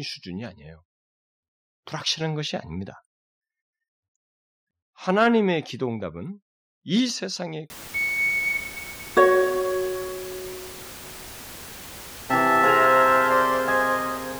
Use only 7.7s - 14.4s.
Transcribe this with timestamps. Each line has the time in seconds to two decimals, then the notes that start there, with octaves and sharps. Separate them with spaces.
7.94 C#7
9.17 F#4 C#5
12.30 C3 E3 E5 A5
12.63 G#4 A#4 C5 F5
13.30 D5 C6
13.68 D#5 G#5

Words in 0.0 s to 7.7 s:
수준이 아니에요. 불확실한 것이 아닙니다. 하나님의 기도 응답은 이 세상의